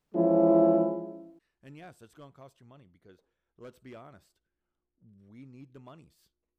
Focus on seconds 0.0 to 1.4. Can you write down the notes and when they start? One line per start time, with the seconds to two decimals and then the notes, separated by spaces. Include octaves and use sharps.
0.14 E3 F3 G#3 C#4 E4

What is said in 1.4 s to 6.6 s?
and yes it's going to cost you money because let's be honest we need the monies